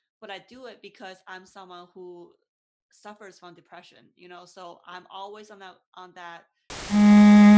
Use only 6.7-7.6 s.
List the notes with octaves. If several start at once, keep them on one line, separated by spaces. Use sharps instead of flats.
G#3